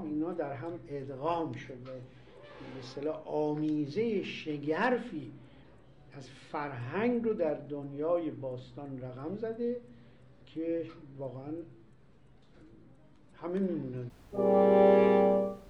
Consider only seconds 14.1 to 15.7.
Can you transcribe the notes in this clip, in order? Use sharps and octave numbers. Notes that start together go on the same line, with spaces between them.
A#2 G3 C4 G4 G#4 D5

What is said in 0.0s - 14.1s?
اینا در هم ادغام شده. به آمیزه شگرفی از فرهنگ رو در دنیای باستان رقم زده که واقعا همه میمونن